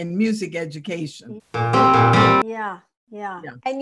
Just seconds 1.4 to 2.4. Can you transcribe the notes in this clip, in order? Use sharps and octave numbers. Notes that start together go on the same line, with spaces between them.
A#2
G3 C4
A#2
G3 C4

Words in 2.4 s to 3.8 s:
Yeah, yeah. Yeah. And